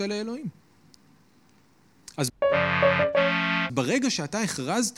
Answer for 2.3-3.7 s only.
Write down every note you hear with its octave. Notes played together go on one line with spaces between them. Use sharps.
C#5
F#2 C#3 F3 D5
C#5
D5
F3 A3 C#4 C#5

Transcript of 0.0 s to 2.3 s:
לאלוהים. אז